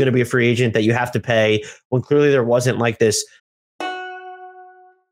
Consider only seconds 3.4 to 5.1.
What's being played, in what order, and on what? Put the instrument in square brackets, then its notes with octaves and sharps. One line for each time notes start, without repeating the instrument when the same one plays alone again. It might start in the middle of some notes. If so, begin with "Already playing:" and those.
[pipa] F#4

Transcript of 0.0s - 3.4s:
going to be a free agent that you have to pay when clearly there wasn't like this